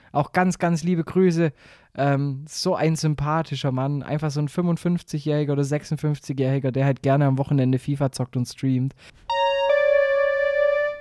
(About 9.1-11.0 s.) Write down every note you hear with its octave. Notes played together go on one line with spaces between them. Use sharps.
C#5 A#5
D5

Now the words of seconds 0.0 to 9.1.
Auch ganz, ganz liebe Grüße. Ähm, so ein sympathischer Mann. Einfach so ein 55-Jähriger oder 56-Jähriger, der halt gerne am Wochenende FIFA zockt und streamt.